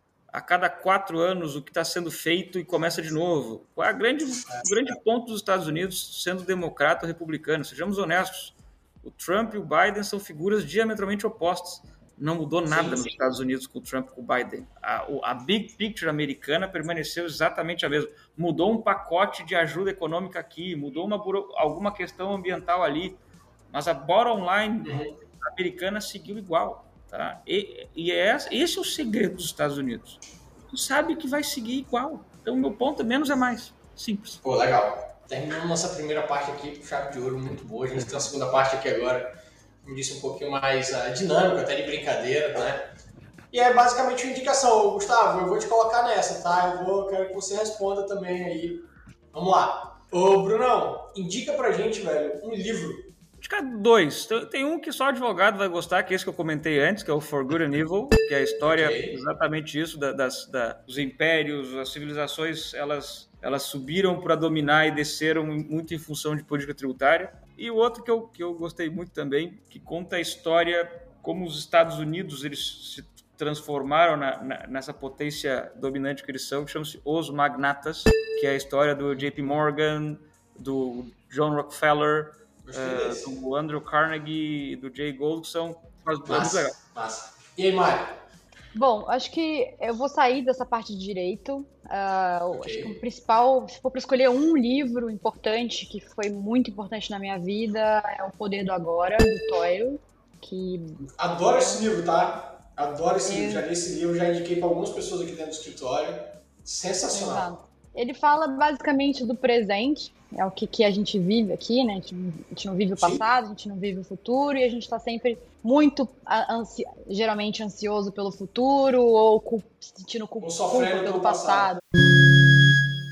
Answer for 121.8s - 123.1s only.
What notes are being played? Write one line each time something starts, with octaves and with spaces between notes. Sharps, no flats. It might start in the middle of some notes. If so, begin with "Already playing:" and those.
C#3 F3 G#6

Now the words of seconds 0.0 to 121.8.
a cada quatro anos o que está sendo feito e começa de novo. A grande, o grande ponto dos Estados Unidos, sendo democrata ou republicano, sejamos honestos, o Trump e o Biden são figuras diametralmente opostas não mudou nada sim, nos Estados Unidos com o Trump e com o Biden. A, a big picture americana permaneceu exatamente a mesma. Mudou um pacote de ajuda econômica aqui, mudou uma, alguma questão ambiental ali, mas a bottom line uhum. americana seguiu igual. Tá? E, e é, esse é o segredo dos Estados Unidos. Tu sabe que vai seguir igual. Então, meu ponto é menos é mais. Simples. Pô, legal. Terminamos nossa primeira parte aqui com chave de ouro, muito boa. A gente tem a segunda parte aqui agora como disse, um pouquinho mais uh, dinâmico, até de brincadeira, né? E é basicamente uma indicação. Gustavo, eu vou te colocar nessa, tá? Eu vou, quero que você responda também aí. Vamos lá. Ô, Brunão, indica pra gente, velho, um livro. Indica dois. Tem um que só advogado vai gostar, que é esse que eu comentei antes, que é o For Good and Evil, que é a história okay. exatamente isso, da, das, da, dos impérios, as civilizações, elas elas subiram para dominar e desceram muito em função de política tributária. E o outro que eu, que eu gostei muito também, que conta a história como os Estados Unidos eles se transformaram na, na, nessa potência dominante que eles são, que chama-se Os Magnatas, que é a história do JP Morgan, do John Rockefeller, uh, do Andrew Carnegie, do Jay Gold, que são... Massa, massa. E aí, Mário? Bom, acho que eu vou sair dessa parte de direito. Uh, okay. Acho que o principal, se for para escolher um livro importante que foi muito importante na minha vida, é O Poder do Agora, do Toyle. Que... Adoro esse livro, tá? Adoro esse livro. Já li esse livro, já indiquei para algumas pessoas aqui dentro do escritório. Sensacional. Exato. Ele fala basicamente do presente, é o que, que a gente vive aqui, né? A gente, a gente não vive o passado, a gente não vive o futuro e a gente está sempre muito, ansi geralmente ansioso pelo futuro ou cu sentindo culpa, culpa pelo passado.